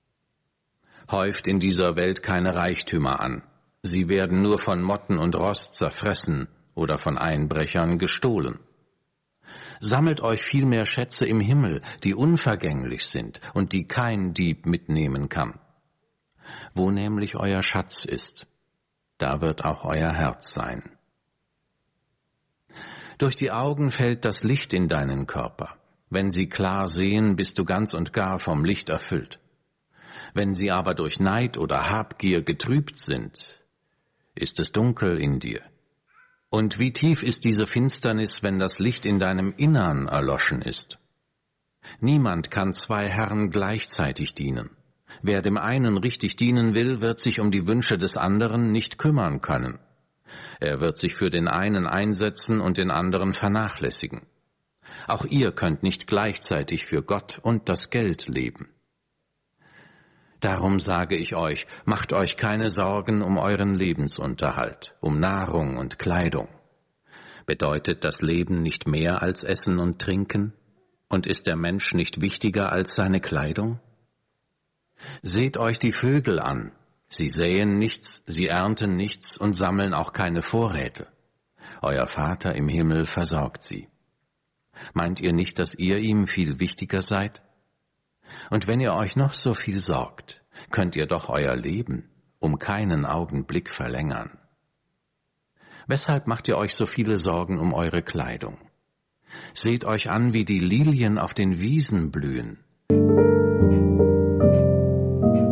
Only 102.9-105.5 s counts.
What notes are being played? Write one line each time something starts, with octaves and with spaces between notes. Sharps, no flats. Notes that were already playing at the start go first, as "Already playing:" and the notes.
Already playing: G2 D3 A3 A4
A4
A#4
F2 D3 G3
A#4
F2 C3 G3 D5
A2 G3 A#3 D#5